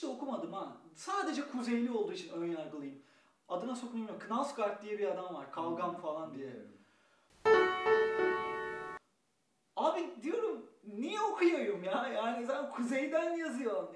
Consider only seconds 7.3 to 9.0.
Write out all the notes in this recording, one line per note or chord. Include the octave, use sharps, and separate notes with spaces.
A4
F#4
A4
F#4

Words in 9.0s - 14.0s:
Abi diyorum niye okuyayım ya? Yani sen kuzeyden yazıyorsun.